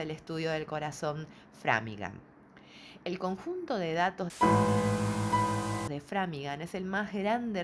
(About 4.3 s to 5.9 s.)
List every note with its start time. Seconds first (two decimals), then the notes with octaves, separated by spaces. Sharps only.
4.41 A1 G#2 E3 B5
5.32 B5